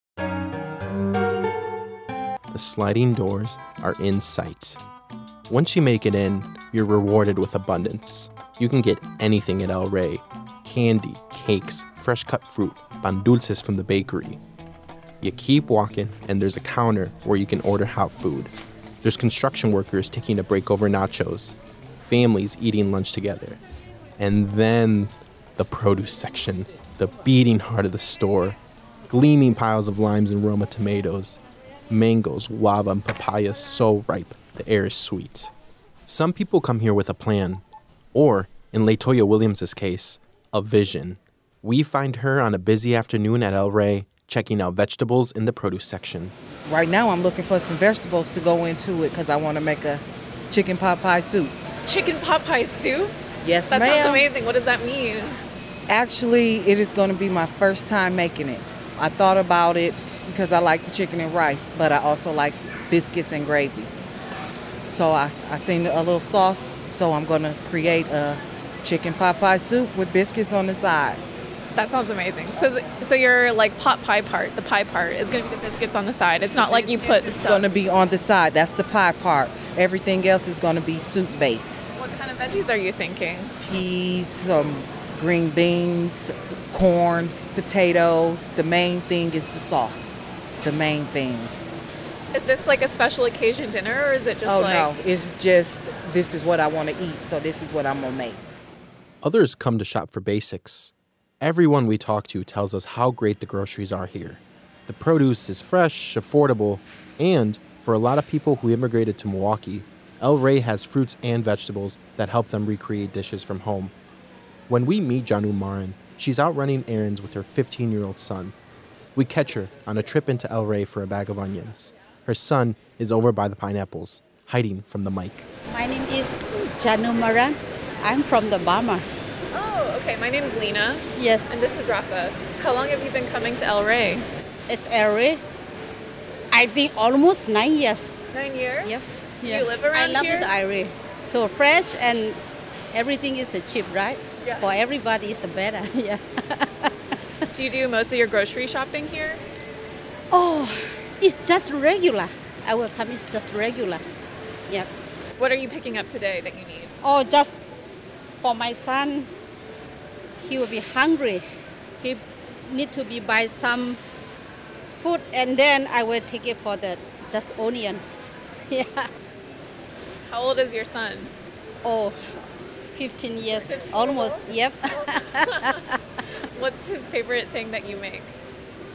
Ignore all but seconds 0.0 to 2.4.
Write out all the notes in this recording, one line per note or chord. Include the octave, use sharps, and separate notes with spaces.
F#2 C#4 D#4
D#3
G2
G3 A#3 F#4
A4
C4